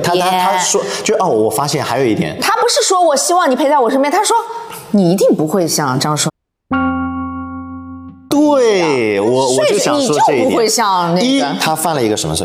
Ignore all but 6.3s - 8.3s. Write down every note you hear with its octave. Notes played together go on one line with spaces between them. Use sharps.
F2 C4 G5 C#6 F6